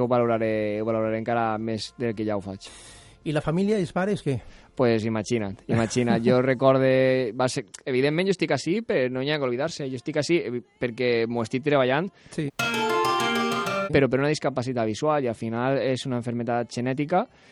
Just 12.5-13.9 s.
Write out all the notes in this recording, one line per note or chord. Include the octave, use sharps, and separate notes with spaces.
A#3
A4
F4
G4
A#3
G4
F3
G3